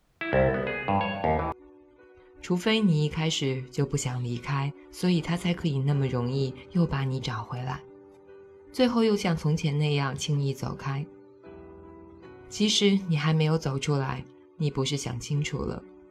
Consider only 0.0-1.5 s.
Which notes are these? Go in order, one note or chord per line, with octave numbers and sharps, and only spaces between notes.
E4
C2
B3
G#4
G2
C#5
D#2
E3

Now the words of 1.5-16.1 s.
除非你一开始就不想离开，所以他才可以那么容易又把你找回来，最后又像从前那样轻易走开。其实你还没有走出来，你不是想清楚了，